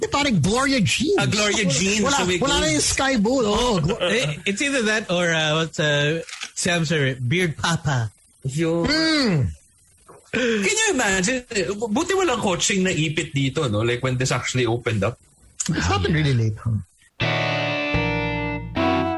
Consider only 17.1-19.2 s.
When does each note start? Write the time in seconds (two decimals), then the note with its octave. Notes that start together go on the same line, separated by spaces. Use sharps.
17.21 A#2 D#3 D4 C#5 D#5 E5 F#5
17.94 A#1 E3 A#4
18.76 F#2 C4 E4 F#4 F#5